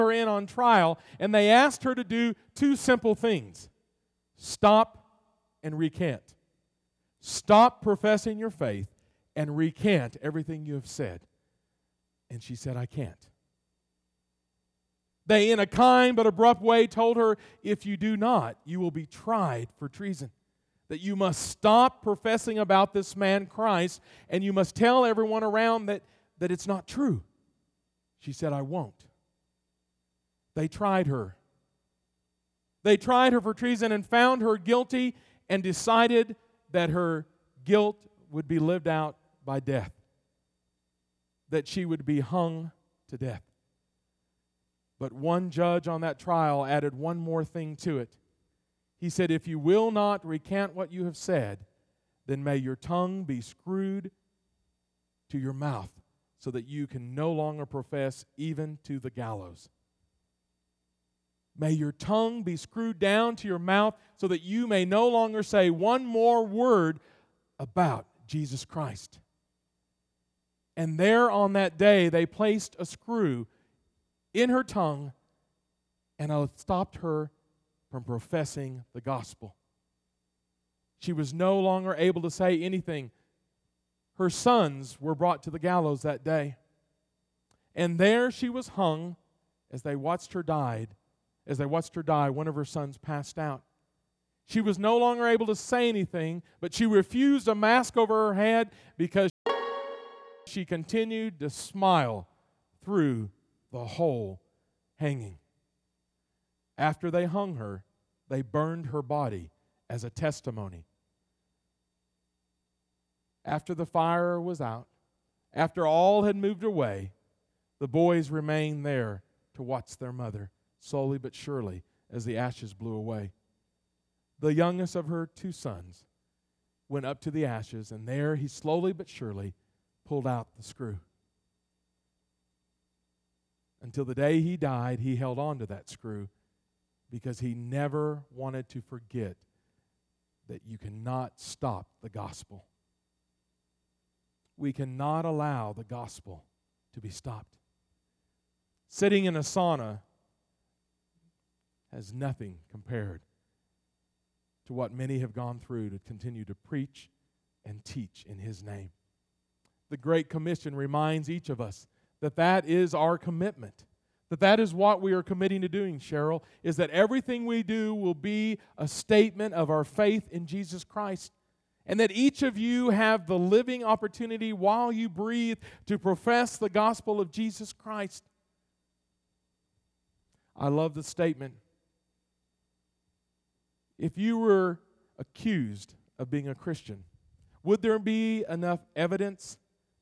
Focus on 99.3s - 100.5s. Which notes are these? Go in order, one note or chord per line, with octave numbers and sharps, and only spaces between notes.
A#4 C#5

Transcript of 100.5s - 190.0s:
she continued to smile through the whole hanging. After they hung her, they burned her body as a testimony. After the fire was out, after all had moved away, the boys remained there to watch their mother, slowly but surely, as the ashes blew away. The youngest of her two sons went up to the ashes, and there he slowly but surely pulled out the screw. Until the day he died, he held on to that screw because he never wanted to forget that you cannot stop the gospel. We cannot allow the gospel to be stopped. Sitting in a sauna has nothing compared to what many have gone through to continue to preach and teach in His name. The Great Commission reminds each of us that that is our commitment. That that is what we are committing to doing, Cheryl, is that everything we do will be a statement of our faith in Jesus Christ. And that each of you have the living opportunity while you breathe to profess the gospel of Jesus Christ. I love the statement if you were accused of being a Christian, would there be enough evidence